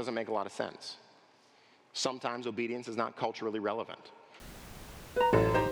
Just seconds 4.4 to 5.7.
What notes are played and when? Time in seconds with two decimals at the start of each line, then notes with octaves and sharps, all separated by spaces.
5.16 B4 A#5
5.33 A1 F#2 F3 F#4 A4
5.54 D#4 G4 C5 A#5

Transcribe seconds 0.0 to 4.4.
doesn't make a lot of sense. Sometimes obedience is not culturally relevant.